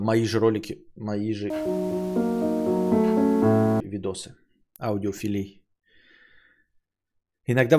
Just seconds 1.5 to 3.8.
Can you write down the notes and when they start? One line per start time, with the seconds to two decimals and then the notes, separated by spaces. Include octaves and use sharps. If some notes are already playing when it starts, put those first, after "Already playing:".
Already playing: D#4
1.65 F#3
1.91 F#3
2.16 A#3
2.41 D#4
2.66 F#3
2.92 A3
3.17 C#4
3.42 A2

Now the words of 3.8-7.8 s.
видосы, аудиофилей. Иногда